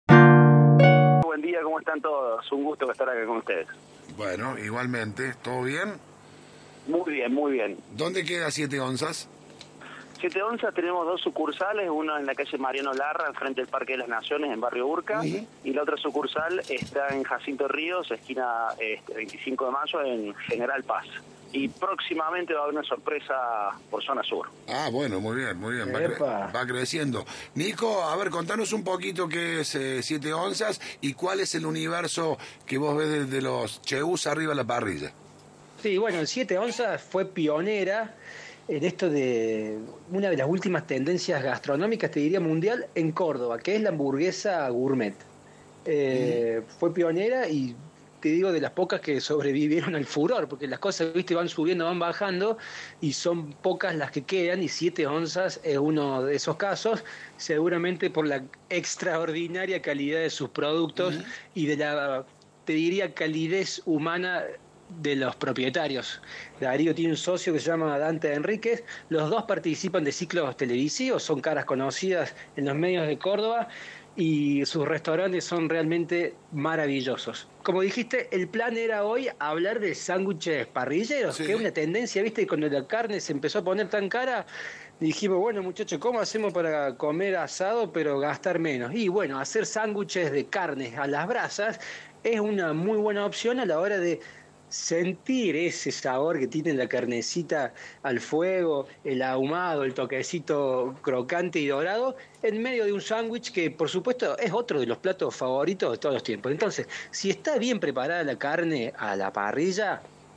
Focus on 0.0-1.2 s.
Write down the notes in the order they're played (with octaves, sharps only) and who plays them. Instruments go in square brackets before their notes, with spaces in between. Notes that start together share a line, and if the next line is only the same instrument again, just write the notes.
[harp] D3 A#3 F4 G6
C#5 F#5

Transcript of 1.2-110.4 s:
Buen día, ¿cómo están todos? Un gusto estar acá con ustedes. Bueno, igualmente, ¿todo bien? Muy bien, muy bien. ¿Dónde queda Siete Onzas? Siete Onzas tenemos dos sucursales, uno en la calle Mariano Larra, enfrente del Parque de las Naciones, en Barrio Urca, y la otra sucursal está en Jacinto Ríos, esquina este, 25 de mayo, en General Paz. Y próximamente va a haber una sorpresa por zona sur. Ah, bueno, muy bien, muy bien, va, cre- Epa. va creciendo. Nico, a ver, contanos un poquito qué es eh, Siete Onzas y cuál es el universo que vos ves desde los Cheus arriba de la parrilla. Sí, bueno, el 7 onzas fue pionera en esto de una de las últimas tendencias gastronómicas, te diría mundial, en Córdoba, que es la hamburguesa gourmet. Eh, Fue pionera y te digo de las pocas que sobrevivieron al furor, porque las cosas, viste, van subiendo, van bajando y son pocas las que quedan y 7 onzas es uno de esos casos, seguramente por la extraordinaria calidad de sus productos y de la, te diría, calidez humana de los propietarios. Darío tiene un socio que se llama Dante Enríquez, los dos participan de ciclos televisivos, son caras conocidas en los medios de Córdoba y sus restaurantes son realmente maravillosos. Como dijiste, el plan era hoy hablar de sándwiches parrilleros, Sí. que es una tendencia, viste, cuando la carne se empezó a poner tan cara, dijimos, bueno muchachos, ¿cómo hacemos para comer asado pero gastar menos? Y bueno, hacer sándwiches de carnes a las brasas es una muy buena opción a la hora de sentir ese sabor que tiene la carnecita al fuego, el ahumado, el toquecito crocante y dorado, en medio de un sándwich que por supuesto es otro de los platos favoritos de todos los tiempos. Entonces, si está bien preparada la carne a la parrilla